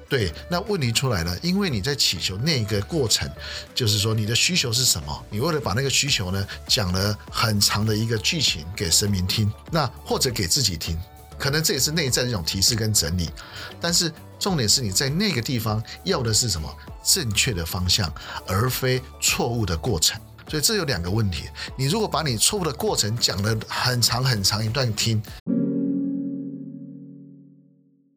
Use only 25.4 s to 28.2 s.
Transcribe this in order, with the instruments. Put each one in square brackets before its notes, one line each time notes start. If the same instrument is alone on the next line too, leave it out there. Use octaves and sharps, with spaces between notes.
[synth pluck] D3 F#3 G3 A#3 C4 C#4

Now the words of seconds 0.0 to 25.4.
对，那问题出来了，因为你在祈求那个过程，就是说你的需求是什么？你为了把那个需求呢讲了很长的一个剧情给神明听，那或者给自己听，可能这也是内在的一种提示跟整理，但是。重点是你在那个地方要的是什么？正确的方向，而非错误的过程。所以这有两个问题。你如果把你错误的过程讲了很长很长一段听，